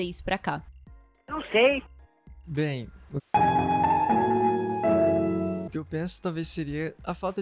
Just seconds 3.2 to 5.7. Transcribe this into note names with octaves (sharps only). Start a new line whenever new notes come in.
F2 C3 D#3 G#5
G#5
A5
A2 F#3 A#3 G#5
F#2 C#3 E3 A3 E5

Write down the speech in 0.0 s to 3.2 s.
isso para cá? Não sei. Bem, o